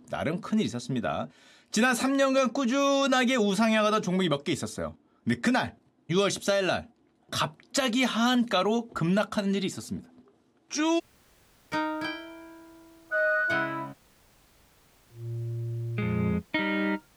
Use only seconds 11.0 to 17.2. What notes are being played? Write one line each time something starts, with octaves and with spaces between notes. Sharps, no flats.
D#4 A#4
E4 G5
D#5 F#6
C#3 G#3 E4 F#5
A#2
F2 G#3
G3 D#4 A#5 F6